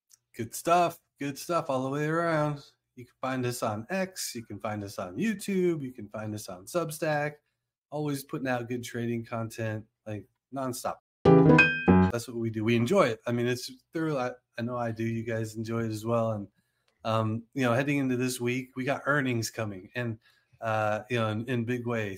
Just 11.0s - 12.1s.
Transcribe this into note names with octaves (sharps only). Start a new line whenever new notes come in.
C#3 E3 G4
D#3 B3
G6 D#7
F#2